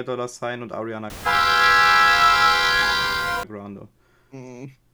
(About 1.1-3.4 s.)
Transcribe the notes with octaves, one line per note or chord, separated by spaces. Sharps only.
G4 B4 F5 G#5 C6 E6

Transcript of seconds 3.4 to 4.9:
Grande. Mm,